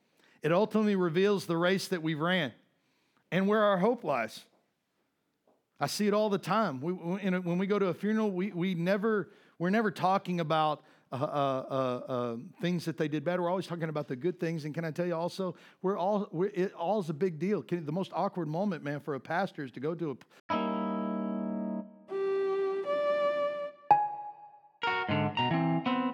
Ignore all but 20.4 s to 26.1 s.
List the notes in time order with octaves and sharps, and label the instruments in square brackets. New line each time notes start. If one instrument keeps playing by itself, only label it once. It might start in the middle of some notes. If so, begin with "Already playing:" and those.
[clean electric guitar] G3 A#3 C#4 D#4 E4
[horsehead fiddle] G4
D5
[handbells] G#5
[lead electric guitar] F#4 A#4
G#2 D3
B2 A#5
E3 C4
B3 C4